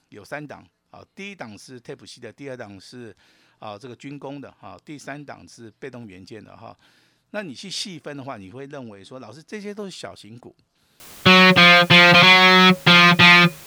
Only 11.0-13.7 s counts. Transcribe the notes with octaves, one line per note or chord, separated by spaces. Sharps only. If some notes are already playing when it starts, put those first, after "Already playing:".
F#3
F3
F3
F3
F#3
F3
F3